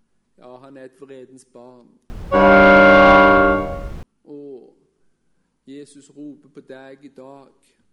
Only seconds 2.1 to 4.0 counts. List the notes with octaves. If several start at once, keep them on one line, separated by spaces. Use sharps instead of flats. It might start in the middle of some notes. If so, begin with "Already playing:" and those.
G2 D#3 G3 C#5 F5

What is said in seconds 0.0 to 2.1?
ja, han er et vredens barn.